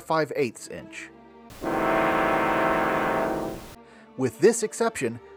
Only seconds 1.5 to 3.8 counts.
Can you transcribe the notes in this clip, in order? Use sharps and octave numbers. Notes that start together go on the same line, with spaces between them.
A2 C3 D#3 E3 F#3 G3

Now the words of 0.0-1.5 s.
five eighths inch.